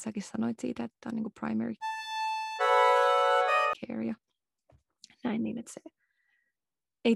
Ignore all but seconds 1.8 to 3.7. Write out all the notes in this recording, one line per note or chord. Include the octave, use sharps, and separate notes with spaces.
A5
A4 B4 C#5 F#5 B5
D5 D#5 D#6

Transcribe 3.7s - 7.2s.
care ja näin niin, että se ei